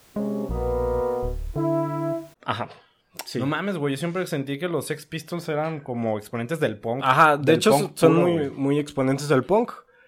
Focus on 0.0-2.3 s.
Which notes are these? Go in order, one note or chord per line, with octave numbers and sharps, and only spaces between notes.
C3 G#3 C#4
A#1 B2 A#3 B3
D1
D3 E4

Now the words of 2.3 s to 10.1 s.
Ajá. No mames, güey. Yo siempre sentí que los Sex Pistols eran como exponentes del punk. Ajá, de hecho son muy, muy exponentes del punk.